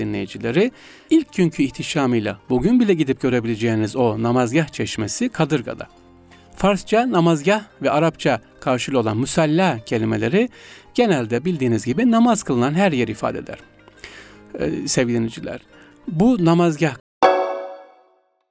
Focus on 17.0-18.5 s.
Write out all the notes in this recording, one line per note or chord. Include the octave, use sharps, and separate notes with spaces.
F#4 C#5 E5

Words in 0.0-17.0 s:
dinleyicileri ilk günkü ihtişamıyla bugün bile gidip görebileceğiniz o namazgah çeşmesi Kadırga'da. Farsça namazgah ve Arapça karşılığı olan musalla kelimeleri genelde bildiğiniz gibi namaz kılınan her yer ifade eder. Ee, sevgili dinleyiciler, bu namazgah,